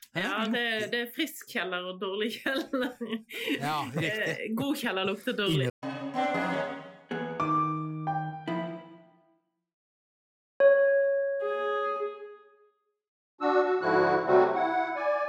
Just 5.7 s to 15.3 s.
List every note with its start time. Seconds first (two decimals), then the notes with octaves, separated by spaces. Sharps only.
5.83 C3
6.14 B3 C4 D4
6.34 F2 G#2 G#4
6.50 D#2 G#2 C#4
7.11 E2 B3 G#4
7.40 D#3 D6
8.07 G5
8.48 F3 E4
10.60 C#5
11.42 G#4
13.41 D4 F#4 E6
13.64 F#4
13.81 G#2 D3 F3 E4 F#4 F#6
14.26 C3 F#3 G3 A3 C4 F#4
14.55 E4 F#5
14.96 D5 G#5